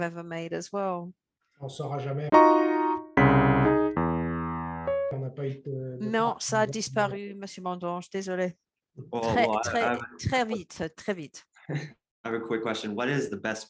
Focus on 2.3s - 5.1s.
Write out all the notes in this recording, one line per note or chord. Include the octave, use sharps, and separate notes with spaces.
D#4 F4 F#4 D#5 A#5 C#6
C2 C#3 C6 B6
D#4 G#4
E2
C#5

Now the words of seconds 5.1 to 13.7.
on n'a pas eu de... Non, ça a disparu, Monsieur Mondange, désolé. Oh, très, well, très, I, I, très vite, très vite. I have a quick question. What is the best